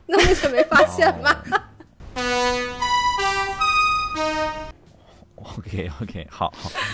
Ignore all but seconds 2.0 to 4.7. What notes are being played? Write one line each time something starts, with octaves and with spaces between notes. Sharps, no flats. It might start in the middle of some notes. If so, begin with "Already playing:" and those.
B3
B5
G4
D#6
D#4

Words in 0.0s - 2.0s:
那目前没发现吗